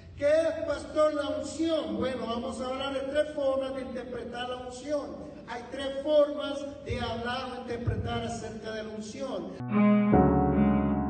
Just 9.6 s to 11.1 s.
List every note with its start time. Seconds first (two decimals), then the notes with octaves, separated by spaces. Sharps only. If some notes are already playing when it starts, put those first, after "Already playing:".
Already playing: B2
9.72 G#3
10.12 D2 C#3 F#3
10.53 G#3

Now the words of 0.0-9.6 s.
¿Qué es, pastor, la unción? Bueno, vamos a hablar de tres formas de interpretar la unción hay tres formas de hablar o interpretar acerca de la unción.